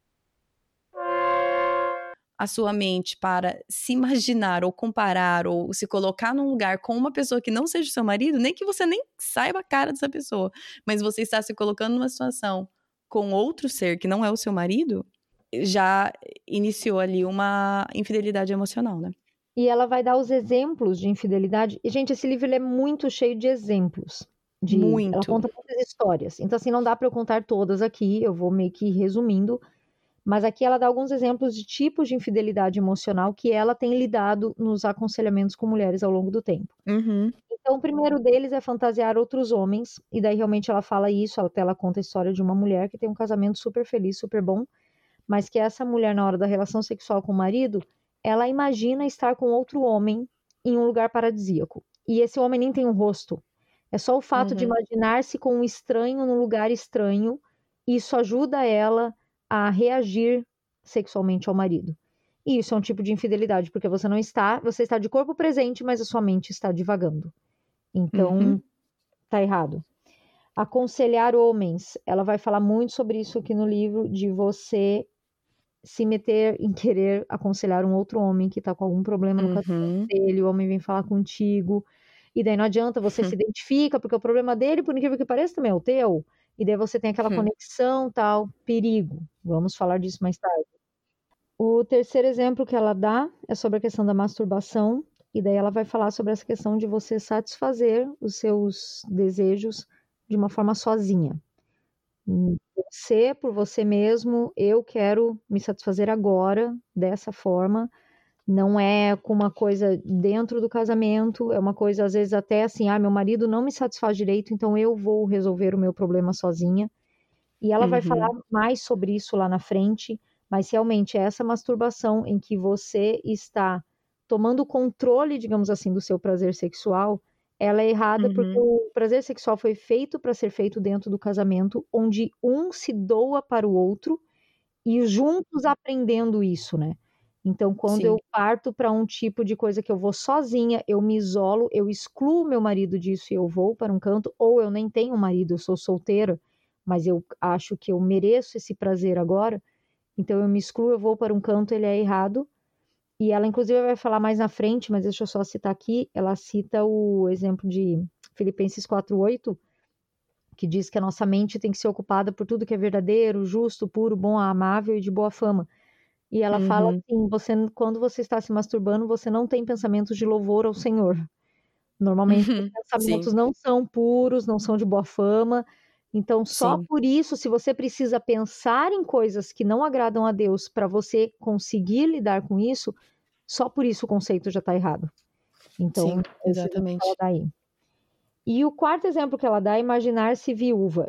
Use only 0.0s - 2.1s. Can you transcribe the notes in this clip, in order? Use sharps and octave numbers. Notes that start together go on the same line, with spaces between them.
F4 C5 C#5